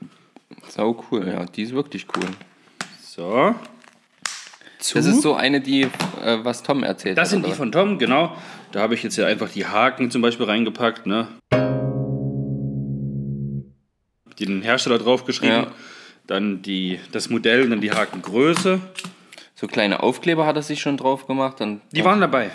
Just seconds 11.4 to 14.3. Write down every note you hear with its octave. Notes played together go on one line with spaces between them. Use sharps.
C#2 C3 C4 C#5 D#5